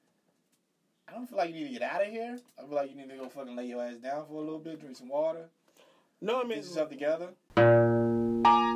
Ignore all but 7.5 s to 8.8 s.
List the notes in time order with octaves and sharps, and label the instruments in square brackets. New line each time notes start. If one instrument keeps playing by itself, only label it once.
[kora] A#2
[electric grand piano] G#5 A#5 D6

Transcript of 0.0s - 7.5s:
I don't feel like you need to get out of here. I feel like you need to go fucking lay your ass down for a little bit, drink some water, No, I mean, get yourself together.